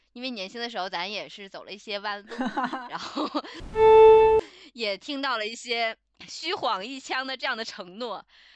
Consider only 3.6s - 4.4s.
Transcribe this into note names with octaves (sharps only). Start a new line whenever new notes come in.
A4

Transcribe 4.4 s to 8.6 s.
也听到了一些虚晃一枪的这样的承诺。